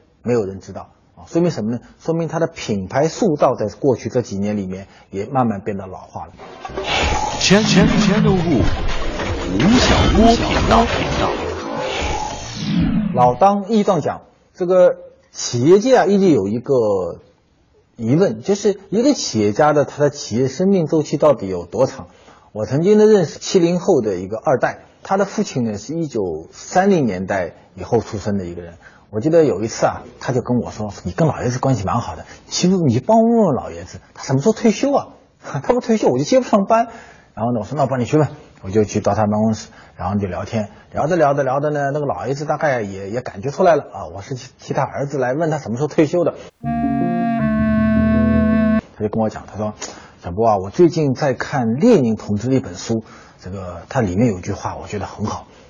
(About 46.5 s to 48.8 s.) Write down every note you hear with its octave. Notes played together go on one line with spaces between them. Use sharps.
D2 A#3
C#3
F3
C#3
D2 A3
E1
E1
E1
E2
E2
E2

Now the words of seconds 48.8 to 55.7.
他就跟我讲，他说，小波啊，我最近在看列宁同志的一本书，这个他里面有一句话，我觉得很好。